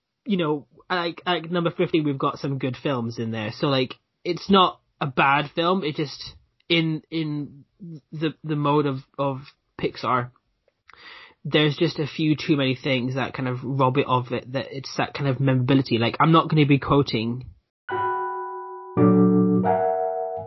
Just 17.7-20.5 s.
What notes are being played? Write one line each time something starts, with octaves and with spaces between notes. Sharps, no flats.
F#4 G5 B5 F#6
A#2 F#3 D4 F#4 A4 D6
A#4 E5 F#5 G#5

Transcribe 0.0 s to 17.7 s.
you know, like, like number fifteen, we've got some good films in there. So, like, it's not a bad film. It just, in, in the, the mode of, of Pixar, there's just a few too many things that kind of rob it of it, that it's that kind of memorability. Like, I'm not going to be quoting